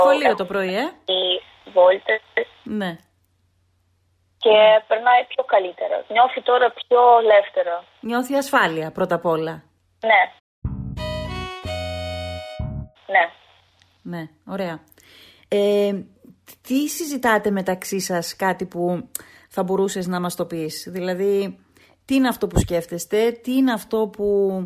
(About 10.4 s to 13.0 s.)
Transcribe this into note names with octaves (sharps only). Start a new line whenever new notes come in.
D#1 C2 D3
A#1 F2 C3 D#5 B5
F#4
F2 D#5 F#5
D1 C#2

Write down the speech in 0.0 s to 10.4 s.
σχολείο το πρωί, ε; Οι βόλτες. Ναι. Και περνάει πιο καλύτερα. Νιώθει τώρα πιο ελεύθερα. Νιώθει ασφάλεια πρώτα απ' όλα. Ναι,